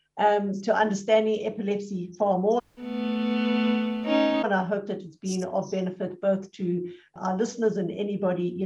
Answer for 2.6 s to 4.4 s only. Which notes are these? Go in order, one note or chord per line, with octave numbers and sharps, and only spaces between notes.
A3 B3
C#4 D#4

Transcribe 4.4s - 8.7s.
And I hope that it's been of benefit both to our listeners and anybody, you